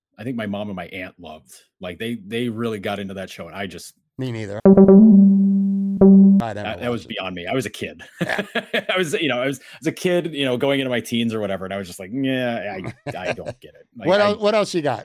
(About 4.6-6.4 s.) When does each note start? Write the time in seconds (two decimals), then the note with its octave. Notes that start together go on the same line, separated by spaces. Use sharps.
4.65 G3
4.77 G3
4.88 G3
4.99 A3
5.11 G3
6.01 G3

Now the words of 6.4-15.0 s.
I that, that was it. beyond me. I was a kid. I was, you know, I was as a kid, you know, going into my teens or whatever, and I was just like, yeah, I, I don't get it. Like, what I, else? What else you got?